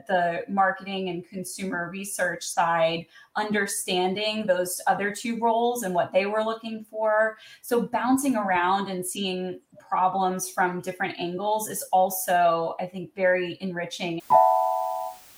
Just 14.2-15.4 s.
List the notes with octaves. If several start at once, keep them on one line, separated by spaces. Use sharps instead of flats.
E5 F#5 A5 B5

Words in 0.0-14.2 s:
the marketing and consumer research side, understanding those other two roles and what they were looking for. So bouncing around and seeing problems from different angles is also, I think, very enriching